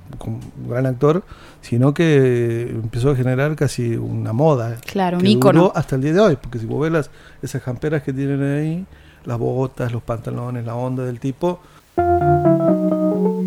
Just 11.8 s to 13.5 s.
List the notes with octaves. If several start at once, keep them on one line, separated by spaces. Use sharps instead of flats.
F2 F4 F5
D3 F4 F5
F#3 E4 E5
E5
F#3 D#4 D#5
F#3 D#4 D#5
F#3 G#4
A4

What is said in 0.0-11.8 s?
como gran actor, sino que empezó a generar casi una moda Claro, un que ícono. duró hasta el día de hoy, porque si vos ves las, esas camperas que tienen ahí, las botas, los pantalones, la onda del tipo,